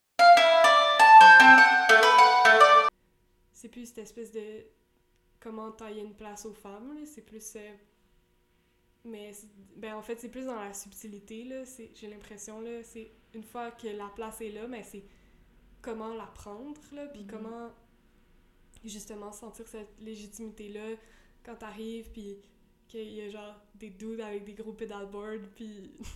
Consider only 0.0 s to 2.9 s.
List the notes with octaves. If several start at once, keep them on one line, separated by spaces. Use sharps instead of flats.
F5
E4
D5
A5
C5
C4
F#5
A3
B4
F#5
A3
D5